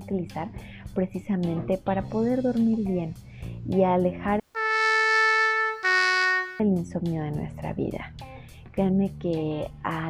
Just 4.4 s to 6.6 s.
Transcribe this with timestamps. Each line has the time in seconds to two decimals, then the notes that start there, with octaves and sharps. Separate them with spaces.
4.56 A4
5.85 F#4